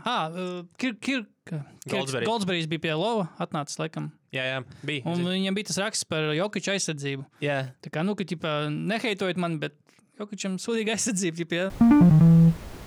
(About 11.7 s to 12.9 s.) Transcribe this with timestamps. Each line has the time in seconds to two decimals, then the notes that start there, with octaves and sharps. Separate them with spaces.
11.81 A#3
11.91 D4
12.01 F3
12.11 D#3
12.21 E3